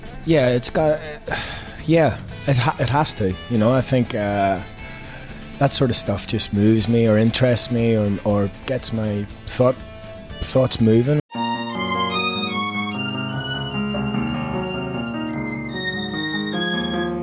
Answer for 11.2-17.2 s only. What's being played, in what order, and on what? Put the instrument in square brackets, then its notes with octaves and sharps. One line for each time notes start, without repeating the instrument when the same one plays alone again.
[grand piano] A#2 [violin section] A#5
[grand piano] A#2
[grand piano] F#2 [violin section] C6
[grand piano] A#3
[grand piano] F#3 [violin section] D#6
[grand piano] G#2
[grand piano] G#2 [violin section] C#6
[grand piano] G#2
[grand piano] C3 [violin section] F6
[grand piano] C3
[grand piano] C#2 [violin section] F#6
[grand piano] C#2
[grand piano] G#3 [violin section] F6
[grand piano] C2
D#2
D#2
[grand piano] F#3 [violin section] F6
[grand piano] C3
[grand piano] A#2 [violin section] F6
[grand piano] D#4
[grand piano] C#2 [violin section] C7
[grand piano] C#2
[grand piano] F#3 [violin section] A#6
[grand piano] G#2
[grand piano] D#3 [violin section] A#6
[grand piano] G#3
[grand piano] F3 [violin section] G#6
[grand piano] D#2
F3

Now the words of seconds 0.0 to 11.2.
yeah, it's got, yeah, it ha- it has to. You know, I think uh, that sort of stuff just moves me or interests me or or gets my thought thoughts moving.